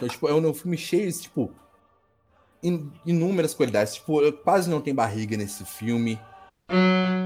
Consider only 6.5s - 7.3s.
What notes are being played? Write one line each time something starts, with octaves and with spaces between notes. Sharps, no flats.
F#3